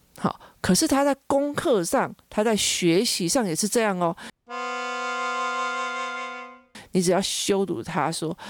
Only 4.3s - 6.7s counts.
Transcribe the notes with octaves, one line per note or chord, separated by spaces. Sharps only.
B3 C5 F5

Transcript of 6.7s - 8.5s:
你只要羞辱他说，